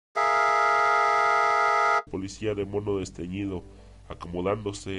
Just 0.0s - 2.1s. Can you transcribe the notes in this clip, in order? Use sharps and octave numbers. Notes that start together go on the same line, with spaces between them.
G#4 A#4 E5 F5